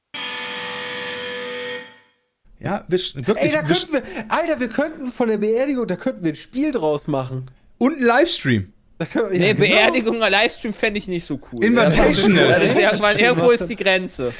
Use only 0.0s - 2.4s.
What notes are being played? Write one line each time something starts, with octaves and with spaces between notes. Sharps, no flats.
B3 D4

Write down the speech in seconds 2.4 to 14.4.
Ja, wir, wirklich. Ey, da wir, könnten wir, Alter, wir könnten von der Beerdigung, da könnten wir ein Spiel draus machen. und ein Livestream. Können, Nee, ja, genau. Beerdigung, Livestream fände ich nicht so cool. Invitational. Ja, das ist irgendwann, irgendwo ist die Grenze.